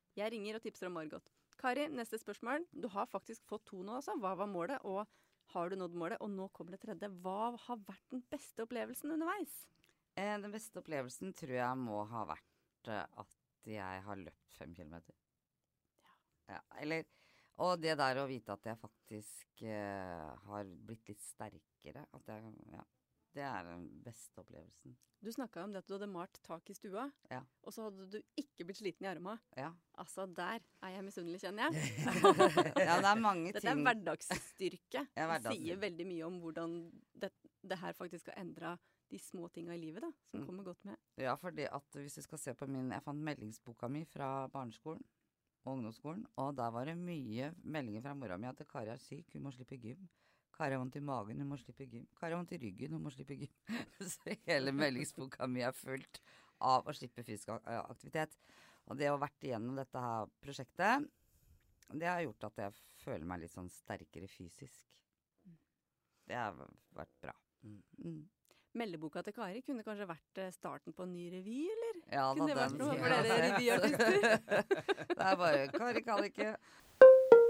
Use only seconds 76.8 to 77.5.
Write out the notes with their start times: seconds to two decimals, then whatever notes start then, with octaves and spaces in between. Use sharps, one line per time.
77.02 C5
77.32 A#4